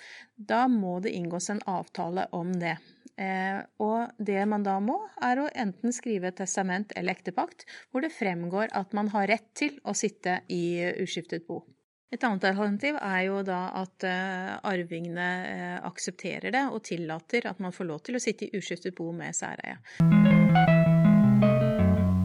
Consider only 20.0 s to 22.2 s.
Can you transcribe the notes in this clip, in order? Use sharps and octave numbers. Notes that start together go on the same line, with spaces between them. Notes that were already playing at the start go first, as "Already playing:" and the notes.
Already playing: E3
G#3
C#5
E3 C5
E3
F#5
E3 E5
E3
G#3
C3
A3 D#5
A3
F#2
F#2